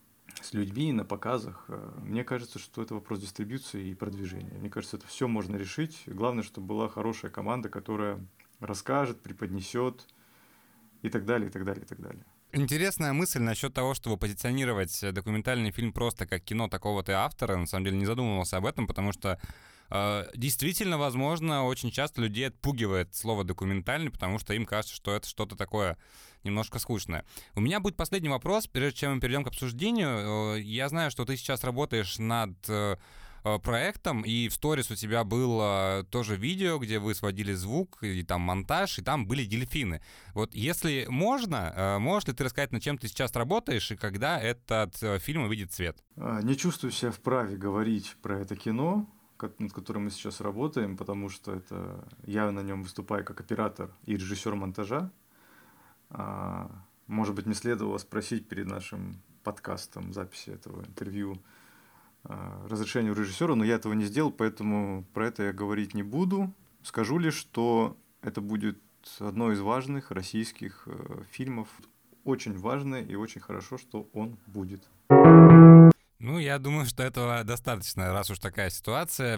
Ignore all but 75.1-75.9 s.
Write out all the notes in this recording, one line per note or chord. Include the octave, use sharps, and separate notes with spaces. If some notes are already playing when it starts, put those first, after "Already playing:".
Already playing: C#3 F#4 A#4
E3
E3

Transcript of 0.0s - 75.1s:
с людьми на показах, э, мне кажется, что это вопрос дистрибьюции и продвижения. Мне кажется, это все можно решить. Главное, чтобы была хорошая команда, которая расскажет, преподнесет, и так далее, и так далее, и так далее. Интересная мысль насчет того, чтобы позиционировать документальный фильм просто как кино такого-то автора. На самом деле не задумывался об этом, потому что э, действительно, возможно, очень часто людей отпугивает слово документальный, потому что им кажется, что это что-то такое немножко скучное. У меня будет последний вопрос, прежде чем мы перейдем к обсуждению. Э, я знаю, что ты сейчас работаешь над э, Э, проектом, и в сторис у тебя было тоже видео, где вы сводили звук, и там монтаж, и там были дельфины. Вот если можно, э, можешь ли ты рассказать, над чем ты сейчас работаешь, и когда этот э, фильм увидит свет? А, не чувствую себя вправе говорить про это кино, над которым мы сейчас работаем, потому что это я на нем выступаю как оператор и режиссер монтажа. А, может быть, мне следовало спросить перед нашим подкастом, записи этого интервью, Э, разрешению режиссера, но я этого не сделал, поэтому про это я говорить не буду. Скажу лишь, что это будет одно из важных российских э, фильмов. Очень важно и очень хорошо, что он будет.